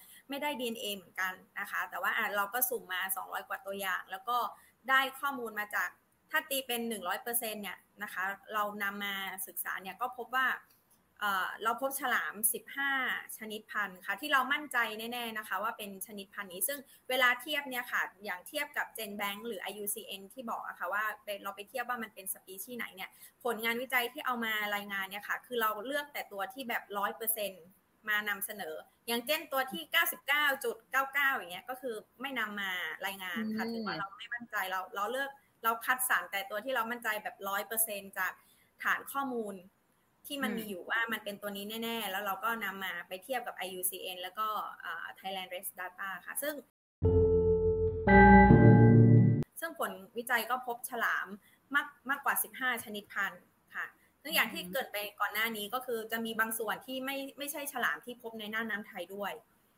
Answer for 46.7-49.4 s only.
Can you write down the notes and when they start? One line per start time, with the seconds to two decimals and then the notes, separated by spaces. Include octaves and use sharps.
47.02 G1 F2 A4
48.07 A#1 G3 G#5 G6 B6
48.50 A#2 D3 F#3 A#3